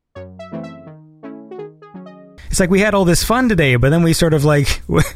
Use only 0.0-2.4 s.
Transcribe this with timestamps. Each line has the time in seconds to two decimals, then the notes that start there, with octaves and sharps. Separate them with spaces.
0.15 F#2 C#5
0.39 E5
0.52 C#3 E3 A3 C4
0.63 E5
0.86 D#3
1.23 A3 C#4 E4
1.51 F#4
1.58 D#3 G#4
1.82 G#4
1.94 F#3 C#4
2.06 D#5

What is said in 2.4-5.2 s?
It's like we had all this fun today, but then we sort of like